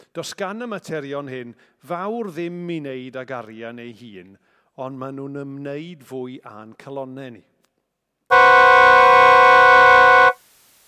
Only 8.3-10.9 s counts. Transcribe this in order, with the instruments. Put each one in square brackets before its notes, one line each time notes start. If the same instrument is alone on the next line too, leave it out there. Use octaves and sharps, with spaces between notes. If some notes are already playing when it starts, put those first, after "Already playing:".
[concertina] B4 C5 F#5 C#6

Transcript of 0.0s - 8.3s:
dos gan y materion hyn, fawr ddim i wneud ag arian ei hun, ond maen nhw'n ymwneud fwy â'n calonnau ni.